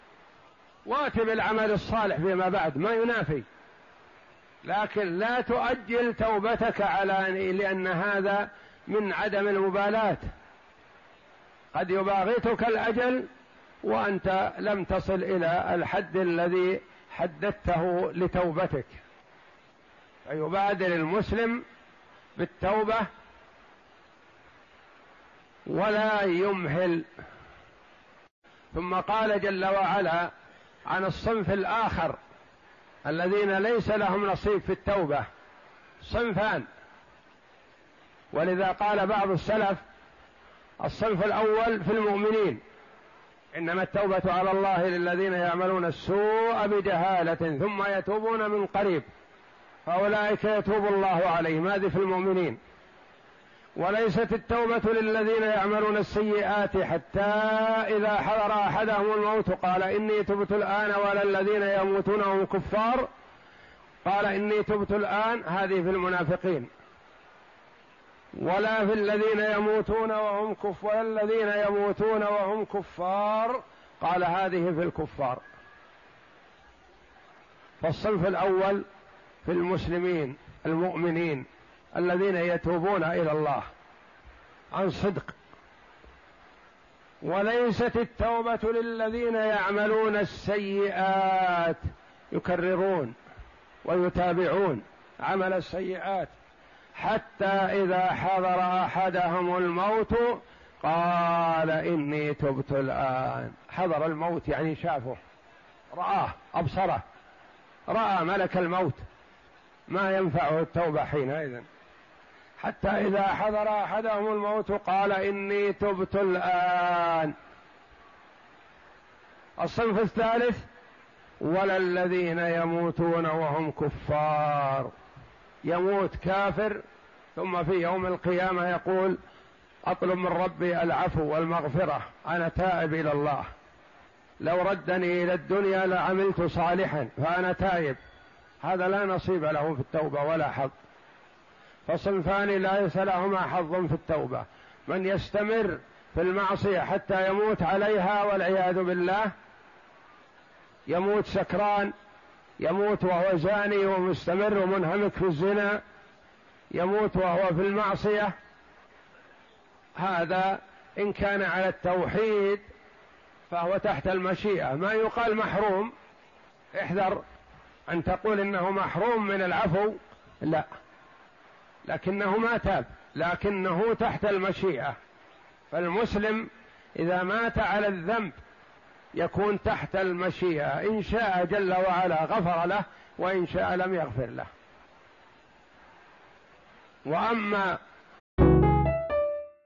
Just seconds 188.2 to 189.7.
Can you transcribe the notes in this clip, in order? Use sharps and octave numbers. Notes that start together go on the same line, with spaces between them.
C#2 C#3 E3 F#4
G#4
E5
D5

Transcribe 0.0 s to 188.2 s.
واتب العمل الصالح فيما بعد ما ينافي. لكن لا تؤجل توبتك على لأن هذا من عدم المبالاة. قد يباغتك الأجل وأنت لم تصل إلى الحد الذي حددته لتوبتك. فيبادر المسلم بالتوبة ولا يمهل. ثم قال جل وعلا عن الصنف الآخر الذين ليس لهم نصيب في التوبة صنفان. ولذا قال بعض السلف الصنف الأول في المؤمنين إنما التوبة على الله للذين يعملون السوء بجهالة ثم يتوبون من قريب. فأولئك يتوب الله عليهم. هذه في المؤمنين. وليست التوبة للذين يعملون السيئات حتى إذا حضر أحدهم الموت قال إني تبت الآن ولا الذين يموتون هم كفار. قال إني تبت الآن. هذه في المنافقين. ولا في الذين يموتون وهم كف ولا الذين يموتون وهم كفار. قال هذه في الكفار. فالصنف الأول في المسلمين المؤمنين الذين يتوبون إلى الله عن صدق. وليست التوبة للذين يعملون السيئات يكررون ويتابعون عمل السيئات. حتى إذا حضر أحدهم الموت قال إني تبت الآن. حضر الموت يعني شافه رآه أبصره رأى ملك الموت. ما ينفعه التوبة حينئذ. حتى إذا حضر أحدهم الموت قال إني تبت الآن. الصنف الثالث ولا الذين يموتون وهم كفار. يموت كافر ثم في يوم القيامة يقول أطلب من ربي العفو والمغفرة أنا تائب إلى الله. لو ردني إلى الدنيا لعملت صالحا فأنا تائب. هذا لا نصيب له في التوبة ولا حظ. فصنفان ليس لهما حظ في التوبة. من يستمر في المعصية حتى يموت عليها والعياذ بالله يموت سكران يموت وهو زاني ومستمر ومنهمك في الزنا يموت وهو في المعصية هذا إن كان على التوحيد فهو تحت المشيئة. ما يقال محروم احذر أن تقول إنه محروم من العفو؟ لا. لكنه ما تاب لكنه تحت المشيئة. فالمسلم إذا مات على الذنب يكون تحت المشيئة. إن شاء جل وعلا غفر له وإن شاء لم يغفر له. وأما